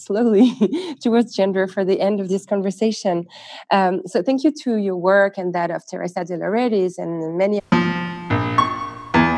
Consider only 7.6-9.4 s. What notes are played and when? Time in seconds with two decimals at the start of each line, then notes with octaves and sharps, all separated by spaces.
7.72 F3
8.30 A#1
8.58 C#6
9.14 E2